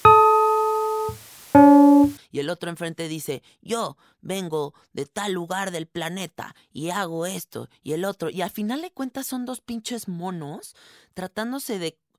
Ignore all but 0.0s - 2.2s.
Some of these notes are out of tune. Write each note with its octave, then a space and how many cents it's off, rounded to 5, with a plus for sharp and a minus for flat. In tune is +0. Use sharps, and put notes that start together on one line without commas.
A4 -25 A5 +0 D#6 +20
D4 -45 C#5 -20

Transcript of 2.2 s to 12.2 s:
Y el otro enfrente dice, yo vengo de tal lugar del planeta y hago esto y el otro. Y al final de cuentas son dos pinches monos tratándose de,